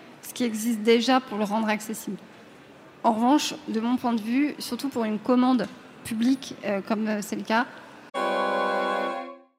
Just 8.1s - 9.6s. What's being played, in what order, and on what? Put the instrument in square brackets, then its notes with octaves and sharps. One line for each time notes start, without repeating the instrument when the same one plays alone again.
[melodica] G3 G#3 B4 [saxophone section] C4 F4 C#5